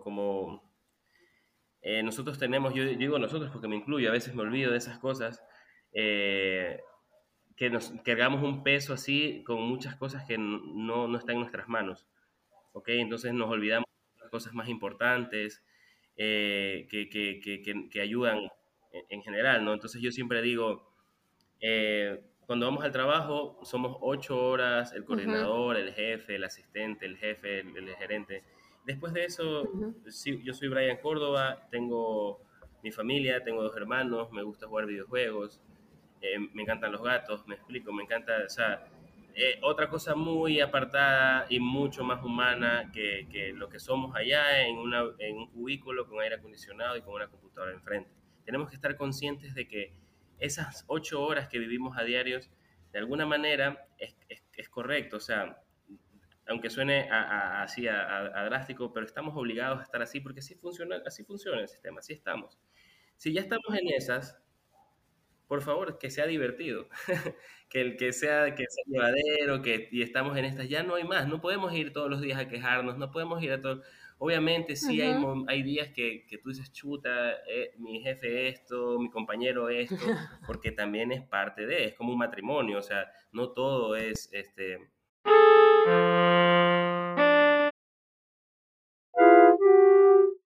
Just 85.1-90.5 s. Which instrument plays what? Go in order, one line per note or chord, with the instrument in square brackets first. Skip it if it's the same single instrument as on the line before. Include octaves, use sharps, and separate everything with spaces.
[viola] G#4 A4
F3
D4
[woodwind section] E4 F4 G#4 B4 F5
F#4 G4